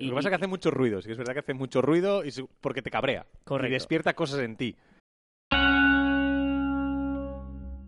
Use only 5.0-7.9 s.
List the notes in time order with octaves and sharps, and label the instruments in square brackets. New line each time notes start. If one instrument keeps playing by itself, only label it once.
[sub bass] C2 [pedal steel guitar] C#4 F#5